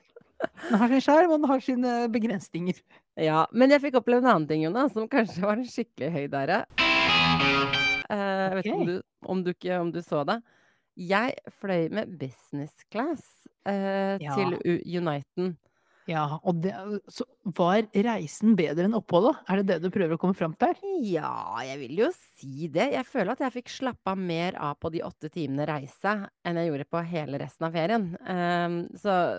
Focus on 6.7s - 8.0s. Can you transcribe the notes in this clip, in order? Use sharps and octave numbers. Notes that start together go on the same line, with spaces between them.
C4 E4
E2 G#4
C#3
G5